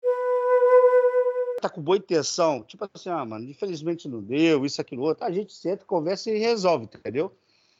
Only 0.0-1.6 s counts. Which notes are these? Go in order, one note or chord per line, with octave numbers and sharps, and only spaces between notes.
B4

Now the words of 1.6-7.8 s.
tá com boa intenção, tipo assim, ah, mano, infelizmente não deu, isso, aquilo, outro, a gente senta, conversa e resolve, entendeu?